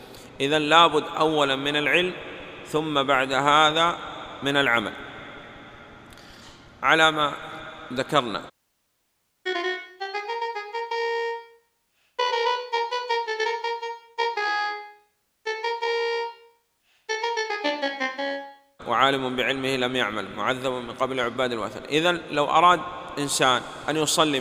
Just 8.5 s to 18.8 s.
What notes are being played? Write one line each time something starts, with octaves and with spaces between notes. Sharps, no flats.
F#4
F4
F#4
G4
G#4
A#4
A#4
G#4
A#4
A#4
B4
A#4
B4
A#4
B4
A#4
A4
A4
A#4
A#4
A#4
A#4
G#4
A4
A#4
A#4
A4
A#4
A4
G#4
D4
C#4
C4
C#4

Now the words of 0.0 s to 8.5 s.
إذا لابد أولا من العلم ثم بعد هذا من العمل. على ما ذكرنا